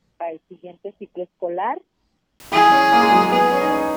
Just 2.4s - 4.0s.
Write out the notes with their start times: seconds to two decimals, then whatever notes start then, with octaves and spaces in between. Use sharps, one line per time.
2.52 E4 G#4
2.72 C#4
2.92 A#3
3.02 G#3
3.12 F#3
3.22 G#3
3.32 B3 G#4
3.52 C#4
3.61 D#4
3.70 C#4
3.78 D#4